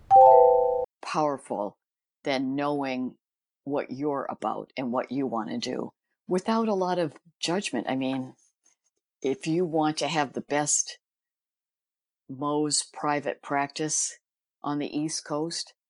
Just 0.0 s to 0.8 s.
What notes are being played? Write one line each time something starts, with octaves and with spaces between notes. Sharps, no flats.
G5
C5
A5
E5
B4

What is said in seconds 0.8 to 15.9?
powerful than knowing what you're about and what you want to do without a lot of judgment. I mean, if you want to have the best Mohs private practice on the East Coast,